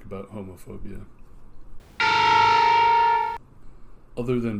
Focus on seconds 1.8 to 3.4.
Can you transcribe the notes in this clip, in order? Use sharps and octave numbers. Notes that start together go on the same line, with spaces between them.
A4 A#4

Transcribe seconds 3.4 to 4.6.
Other than